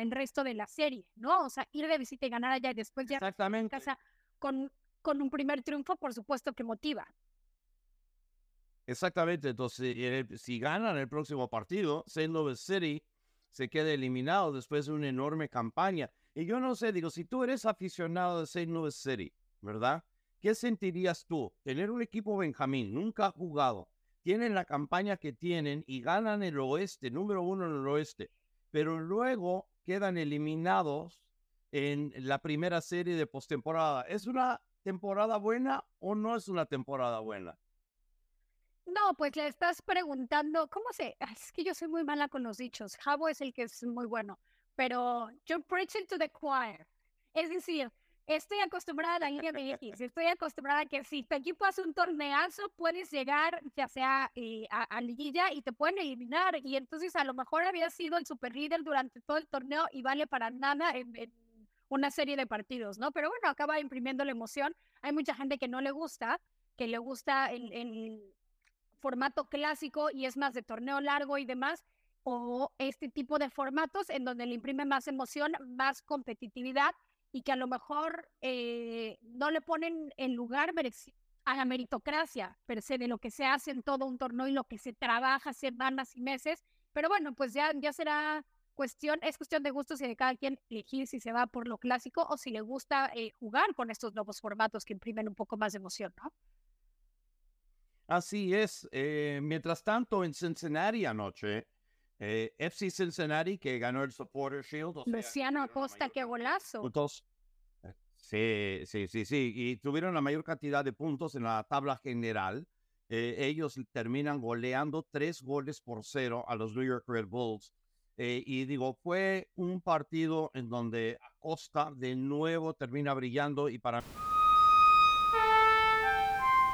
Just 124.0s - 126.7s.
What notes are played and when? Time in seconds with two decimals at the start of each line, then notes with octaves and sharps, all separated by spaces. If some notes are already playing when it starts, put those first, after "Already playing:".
124.17 D#6
125.35 A4
126.04 G5
126.40 C6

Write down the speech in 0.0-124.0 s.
el resto de la serie, ¿no? O sea, ir de visita y ganar allá y después ya en casa con, con un primer triunfo, por supuesto que motiva. Exactamente, entonces si ganan el próximo partido, St. Louis City se queda eliminado después de una enorme campaña. Y yo no sé, digo, si tú eres aficionado de St. Louis City, ¿verdad? ¿Qué sentirías tú? Tener un equipo Benjamín, nunca ha jugado, tienen la campaña que tienen y ganan el oeste, número uno en el oeste, pero luego quedan eliminados en la primera serie de postemporada. ¿Es una temporada buena o no es una temporada buena? No, pues le estás preguntando, ¿cómo se? Es que yo soy muy mala con los dichos. Jabo es el que es muy bueno, pero yo preaching to the choir. Es decir, estoy acostumbrada a la Liga MX, estoy acostumbrada a que si tu equipo hace un torneazo, puedes llegar ya sea eh, a, a, liguilla y te pueden eliminar. Y entonces a lo mejor había sido el super líder durante todo el torneo y vale para nada en una serie de partidos, ¿no? Pero bueno, acaba imprimiendo la emoción. Hay mucha gente que no le gusta, que le gusta el, formato clásico y es más de torneo largo y demás, o este tipo de formatos en donde le imprime más emoción, más competitividad y que a lo mejor eh, no le ponen en lugar a la meritocracia per se de lo que se hace en todo un torneo y lo que se trabaja semanas y meses. Pero bueno, pues ya, ya será cuestión, es cuestión de gustos y de cada quien elegir si se va por lo clásico o si le gusta eh, jugar con estos nuevos formatos que imprimen un poco más de emoción, ¿no? Así es. Eh, mientras tanto, en Cincinnati anoche, eh, FC Cincinnati, que ganó el Supporter Shield. Luciano Acosta, qué golazo. Sí, sí, sí, sí. Y tuvieron la mayor cantidad de puntos en la tabla general. ellos terminan goleando tres goles por cero a los New York Red Bulls eh, y digo, fue un partido en donde Acosta de nuevo termina brillando y para